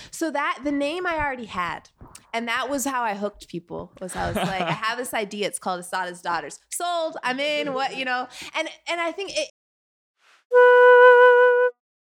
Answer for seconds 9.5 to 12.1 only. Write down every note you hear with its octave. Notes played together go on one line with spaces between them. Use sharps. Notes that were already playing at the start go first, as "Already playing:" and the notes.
B4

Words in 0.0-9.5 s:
So that the name I already had, and that was how I hooked people. Was I was like, I have this idea. It's called Assata's Daughters. Sold. I'm in. What you know? And and I think it.